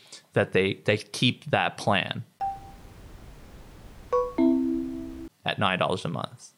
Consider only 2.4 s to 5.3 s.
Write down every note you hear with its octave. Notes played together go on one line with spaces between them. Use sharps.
G5
B4 C#6
C4 E4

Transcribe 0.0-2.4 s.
that they they keep that plan